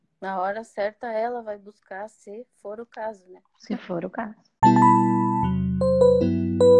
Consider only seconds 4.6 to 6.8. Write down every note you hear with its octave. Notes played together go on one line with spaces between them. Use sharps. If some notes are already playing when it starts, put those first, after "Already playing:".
B2 G3 B3 E4 A5
A5
B5
E2 C3 F#3
C5
B4
G2 F#3 B3 E4
B4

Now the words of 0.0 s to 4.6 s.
Na hora certa, ela vai buscar, se for o caso, né? Se for o caso.